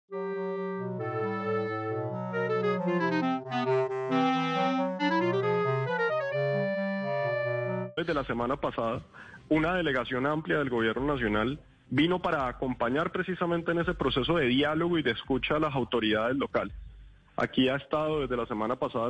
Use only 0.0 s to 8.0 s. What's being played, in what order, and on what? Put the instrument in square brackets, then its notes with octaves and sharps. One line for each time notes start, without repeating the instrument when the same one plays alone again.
[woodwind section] F#3 G4
F#3
F#3
B2
A2 A4
G3
A2
A2
B2
F#3
B2 A#4
A4
F#3
G#4
F3
F4
C3 E4
D#4
C3 C4
C3
B3
C3
C3
E3 C4
E3
F#3
F#3
F#3 D4
E4
B2 F4
G4
F3 G#4
C3
F3 B4
A#4
C3 D#5
C#5
C#3 D5
G3
G3
C#3
B2
B2
F#3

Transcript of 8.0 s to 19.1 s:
desde la semana pasada, una delegación amplia del Gobierno Nacional vino para acompañar precisamente en ese proceso de diálogo y de escucha a las autoridades locales. Aquí ha estado desde la semana pasada